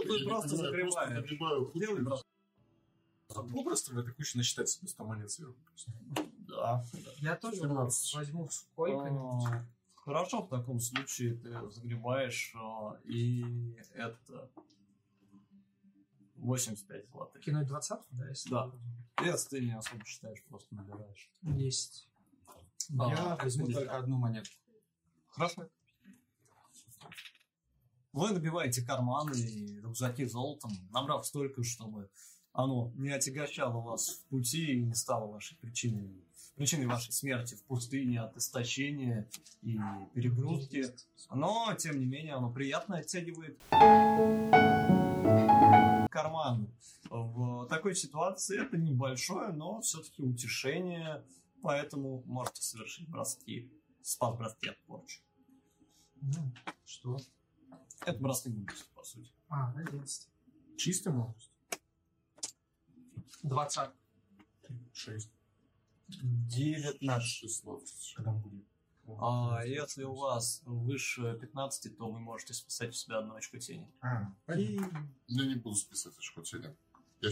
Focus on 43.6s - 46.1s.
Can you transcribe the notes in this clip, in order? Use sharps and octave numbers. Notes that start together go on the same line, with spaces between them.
A5
A3 G#5
A3
A3 F#5
F#3
A2 E5
G#5
A2 G#5
F#5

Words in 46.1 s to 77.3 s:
карман. В такой ситуации это небольшое, но все-таки утешение, поэтому можете совершить броски. Спас броски от порчи. Ну, что? Это броски мудрости, по сути. А, 11. Чистый мудрость. 20 шесть. Девятнадцать число. Когда мы будем? А если у вас выше 15, то вы можете списать у себя одну очко тени. А, и... Я не буду списать очко тени. Я